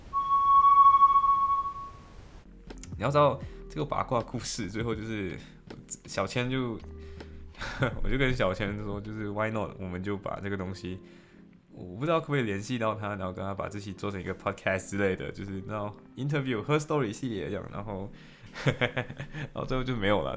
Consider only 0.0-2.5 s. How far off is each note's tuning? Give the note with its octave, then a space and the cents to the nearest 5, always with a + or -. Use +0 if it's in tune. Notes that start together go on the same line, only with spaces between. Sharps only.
C#6 +5